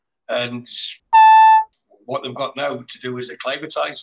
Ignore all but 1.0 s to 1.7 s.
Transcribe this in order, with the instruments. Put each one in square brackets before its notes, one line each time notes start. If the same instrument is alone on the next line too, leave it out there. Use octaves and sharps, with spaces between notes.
[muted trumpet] A5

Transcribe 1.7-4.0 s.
what they've got now to do is acclimatise.